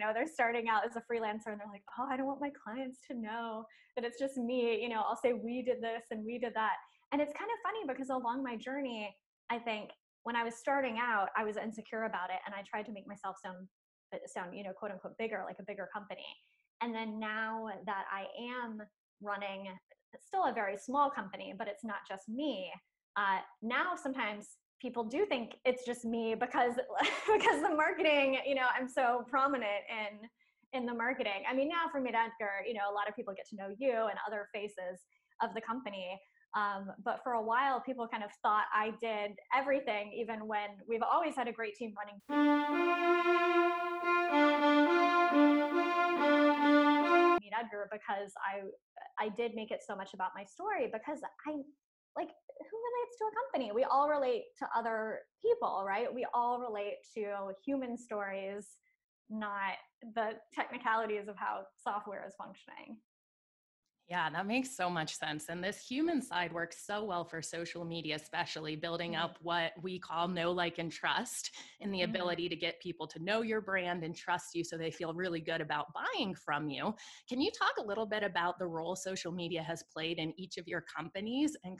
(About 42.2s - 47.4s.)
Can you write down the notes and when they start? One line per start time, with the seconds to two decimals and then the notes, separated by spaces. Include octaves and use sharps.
42.32 D4
42.75 F4
44.03 F4
44.31 D4
44.61 D4
44.88 F4
45.32 D4
45.74 F4
46.18 D4
46.60 D4
47.04 F4